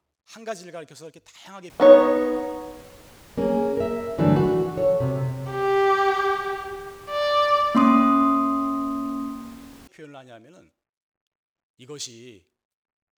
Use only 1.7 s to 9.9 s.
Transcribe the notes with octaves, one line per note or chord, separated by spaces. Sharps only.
B3 D#4 C#5
A#3 C#4 G#4
A#4 E5
G2 D3 E3 F#3 A3 D4
F#4
A4 C#5
C3
G4
D5
A#3 C#4 C6 D#6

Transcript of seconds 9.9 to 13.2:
표현을 하냐면은 이것이